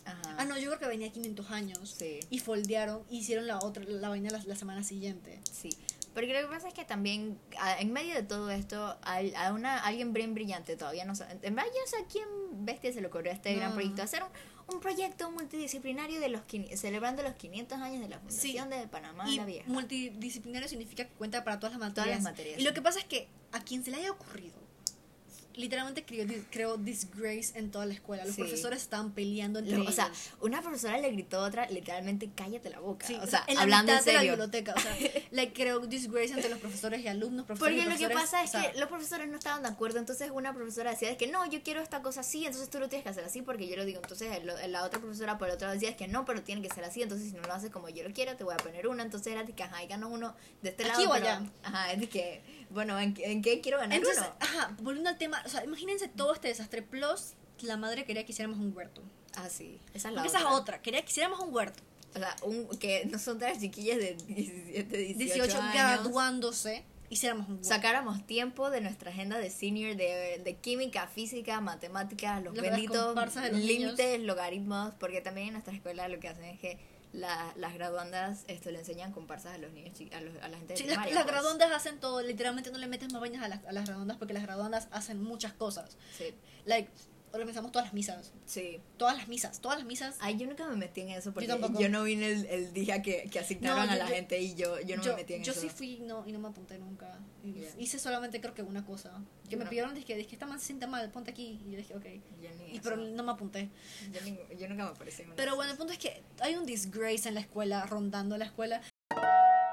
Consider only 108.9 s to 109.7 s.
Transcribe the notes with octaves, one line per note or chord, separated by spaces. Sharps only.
A#5
E5
F#5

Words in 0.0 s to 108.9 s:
Ajá. Ah, no, yo creo que venía 500 años. Sí. Y foldearon, hicieron la otra, la vaina la, la semana siguiente. Sí, porque lo que pasa es que también a- en medio de todo esto hay a una alguien bien brillante todavía no sé, en verdad yo no sé a quién bestia se le ocurrió este gran No. proyecto hacer un, un proyecto multidisciplinario de los celebrando los 500 años de la fundación de Panamá Y la Vieja. multidisciplinario significa que cuenta para todas las materias. Todas las materias, Y lo sí. que pasa es que a quien se le haya ocurrido literalmente creó, creó disgrace en toda la escuela. Los Sí. profesores estaban peleando entre Lo- ellos. o sea, una profesora le gritó a otra, literalmente, cállate la boca. Sí, o sea, en la hablando mitad en de la serio. biblioteca. O sea, le creó disgrace entre los profesores y alumnos. Profesores Porque y lo que pasa es o sea, que los profesores no estaban de acuerdo, entonces una profesora decía es que no, yo quiero esta cosa así, entonces tú lo tienes que hacer así porque yo lo digo. Entonces el- la otra profesora por lado decía es que no, pero tiene que ser así, entonces si no lo haces como yo lo quiero, te voy a poner una. Entonces era de que, ajá, y gano uno de este Aquí lado. o pero- allá. Ajá, es de que, bueno, ¿en, qué- en qué quiero ganar Entonces, uno? ajá, volviendo al tema, o sea, imagínense todo este desastre. Plus, la madre quería que hiciéramos un huerto. Ah, sí, esa es la Porque esa otra. es otra, quería que hiciéramos un huerto. O sea, un, que nosotras chiquillas de 17, 18, 18 años, graduándose, hiciéramos un huerto. sacáramos tiempo de nuestra agenda de senior de, de química, física, matemáticas, los Lo de las benditos los límites, logaritmos, porque también en nuestra escuela lo que hacen es que la- las graduandas esto le enseñan comparsas a los niños a, los- a la gente de Sí, las, primaria, las pues. graduandas hacen todo, literalmente no le metes más vainas a las, a las graduandas porque las graduandas hacen muchas cosas. Sí, Like, organizamos todas las misas, sí. todas las misas, todas las misas. Ay, yo nunca me metí en eso porque yo, tampoco. no vine el, el día que, que asignaron No, a yo- la yo- gente y yo, yo no yo me metí en yo eso. sí fui no, y no me apunté nunca. Y Ya. Hice solamente creo que una cosa. Que Yo me no. pidieron, dije, dije, esta man se siente mal, ponte aquí. Y yo dije, ok. Yo Y, eso. pero no me apunté. yo, ni- yo nunca me aparecí en una Pero bueno, el punto es que hay un disgrace en la escuela, rondando la escuela.